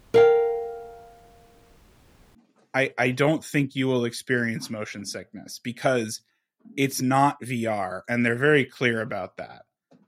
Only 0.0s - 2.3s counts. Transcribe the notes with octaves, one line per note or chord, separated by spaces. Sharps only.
A#4 F5 G5